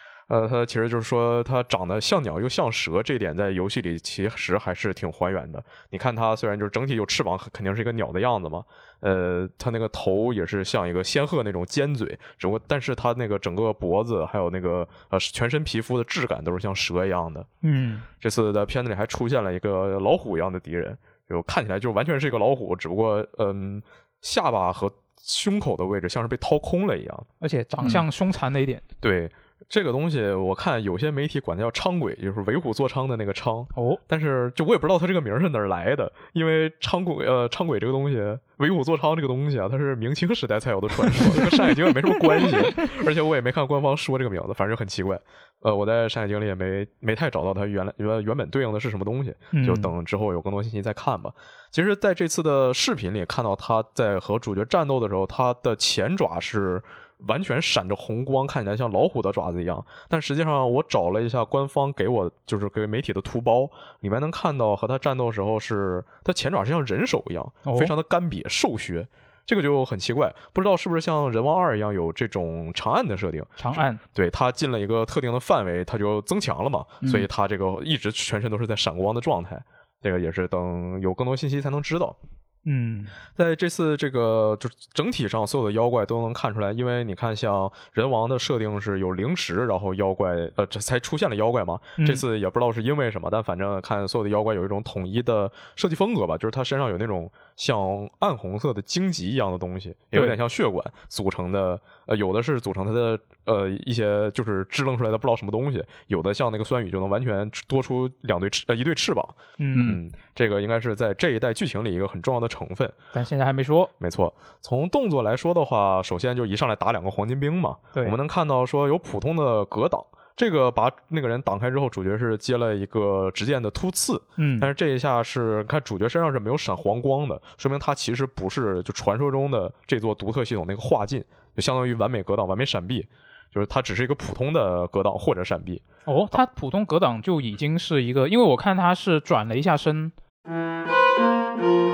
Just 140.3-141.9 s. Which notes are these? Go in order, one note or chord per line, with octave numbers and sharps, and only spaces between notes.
E3
B4 C5
A#3
F3 A#4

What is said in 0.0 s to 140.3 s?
呃，它其实就是说，它长得像鸟又像蛇，这点在游戏里其实还是挺还原的。你看它虽然就是整体有翅膀，肯定是一个鸟的样子嘛。呃，它那个头也是像一个仙鹤那种尖嘴，只不过但是它那个整个脖子还有那个呃全身皮肤的质感都是像蛇一样的。嗯，这次在片子里还出现了一个老虎一样的敌人，就看起来就完全是一个老虎，只不过嗯下巴和胸口的位置像是被掏空了一样，而且长相凶残了一点。对。这个东西我看有些媒体管它叫伥鬼，就是为虎作伥的那个伥哦。但是就我也不知道它这个名是哪儿来的，因为伥鬼呃伥鬼这个东西，为虎作伥这个东西啊，它是明清时代才有的传说，跟山海经也没什么关系。而且我也没看官方说这个名字，反正就很奇怪。呃，我在山海经里也没没太找到它原来原原本对应的是什么东西，就等之后有更多信息再看吧。其实在这次的视频里看到他在和主角战斗的时候，他的前爪是。完全闪着红光，看起来像老虎的爪子一样。但实际上，我找了一下官方给我就是给媒体的图包，里面能看到和他战斗时候是他前爪是像人手一样，非常的干瘪瘦削。这个就很奇怪，不知道是不是像人王二一样有这种长按的设定。长按，对它进了一个特定的范围，它就增强了嘛，所以它这个一直全身都是在闪光的状态。这个也是等有更多信息才能知道。嗯，在这次这个就整体上，所有的妖怪都能看出来，因为你看，像人王的设定是有灵石，然后妖怪呃这才出现了妖怪嘛。这次也不知道是因为什么，但反正看所有的妖怪有一种统一的设计风格吧，就是他身上有那种像暗红色的荆棘一样的东西，也有点像血管组成的。呃，有的是组成它的呃一些就是支棱出来的不知道什么东西，有的像那个酸雨就能完全多出两对翅呃一对翅膀。嗯，这个应该是在这一代剧情里一个很重要的。成分，但现在还没说。没错，从动作来说的话，首先就一上来打两个黄金兵嘛。对，我们能看到说有普通的格挡，这个把那个人挡开之后，主角是接了一个直剑的突刺。嗯，但是这一下是看主角身上是没有闪黄光的，说明他其实不是就传说中的这座独特系统那个化境，就相当于完美格挡、完美闪避，就是他只是一个普通的格挡或者闪避。哦，他普通格挡就已经是一个，因为我看他是转了一下身。